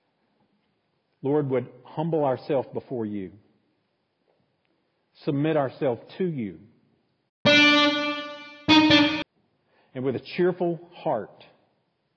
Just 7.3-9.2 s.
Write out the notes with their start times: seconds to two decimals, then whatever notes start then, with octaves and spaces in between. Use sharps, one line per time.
7.46 D4
8.69 D#4
8.90 D4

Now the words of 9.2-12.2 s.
and with a cheerful heart,